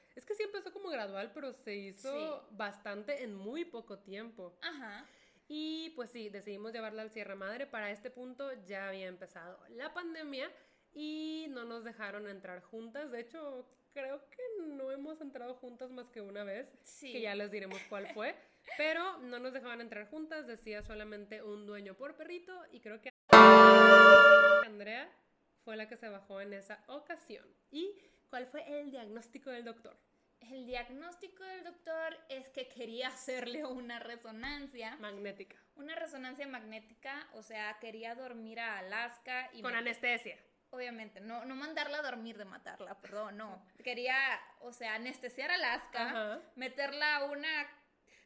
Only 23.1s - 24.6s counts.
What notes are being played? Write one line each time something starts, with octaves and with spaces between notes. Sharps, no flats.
G3 A3 A#3 D5 F6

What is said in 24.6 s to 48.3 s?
Andrea fue la que se bajó en esa ocasión. ¿Y cuál fue el diagnóstico del doctor? El diagnóstico del doctor es que quería hacerle una resonancia magnética. Una resonancia magnética, o sea, quería dormir a Alaska y con anestesia. Obviamente, no, no mandarla a dormir de matarla, perdón, no. Quería, o sea, anestesiar a Alaska, meterla a una